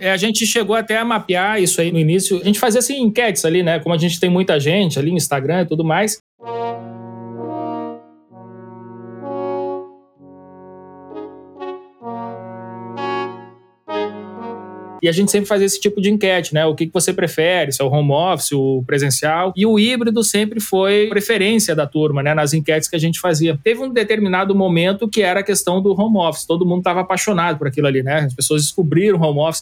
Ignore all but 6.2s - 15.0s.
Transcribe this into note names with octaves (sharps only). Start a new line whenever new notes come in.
A#2 F#3 A#3
A#3 D#4
A#2 F#3
C#4 F#4
F#2 C#3 F#3
D#4 G#4
C#4 F#4
A#2 F#3 A#3
C#4 F#4
G#2 F#3 D#4 G#4
A#3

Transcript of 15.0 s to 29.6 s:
E a gente sempre faz esse tipo de enquete, né? O que, que você prefere, se é o home office, o presencial. E o híbrido sempre foi preferência da turma, né? Nas enquetes que a gente fazia. Teve um determinado momento que era a questão do home office. Todo mundo estava apaixonado por aquilo ali, né? As pessoas descobriram home office.